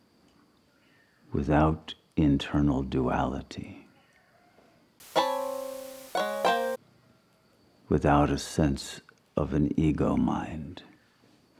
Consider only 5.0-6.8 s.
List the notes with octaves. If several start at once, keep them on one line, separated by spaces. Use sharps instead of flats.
C4 C#5 G#5 A5 B5
G#3 C#5 F#5
A#3 C5 G5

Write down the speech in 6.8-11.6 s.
without a sense of an ego mind.